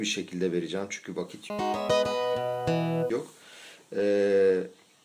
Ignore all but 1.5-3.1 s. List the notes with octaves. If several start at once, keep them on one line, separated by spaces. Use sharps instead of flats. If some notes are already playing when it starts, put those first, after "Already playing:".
Already playing: G#3
D#4 F#4
B3 C#5 E5
B4 D#5
B2 B4 D#5
B2
E3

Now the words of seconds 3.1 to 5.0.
yok. E,